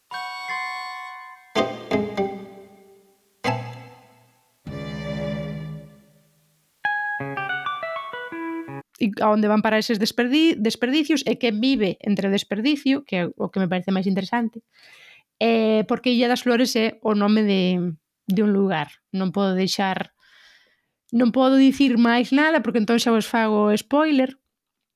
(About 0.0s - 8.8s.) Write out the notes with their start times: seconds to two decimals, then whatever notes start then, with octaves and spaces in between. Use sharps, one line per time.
0.11 F#5 B5 C#6 G6
0.48 C6 A6 C7
1.56 A3 B3 F4 G4 C5 D#5
1.91 F2 G#3
2.18 G3
3.45 B3 C4 E5 G#5 A5
4.67 C#2 D#3 D5
6.85 G#5
7.20 C#3
7.37 G4
7.49 F#5
7.66 D6
7.83 E5
7.96 C#6
8.13 B4
8.32 E4
8.68 C#3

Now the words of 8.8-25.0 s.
e a onde van para eses desperdi desperdicios e quen vive entre desperdicio, que é o que me parece máis interesante, eh, porque Illa das Flores é o nome de, de un lugar. Non podo deixar non podo dicir máis nada porque entón xa vos fago spoiler,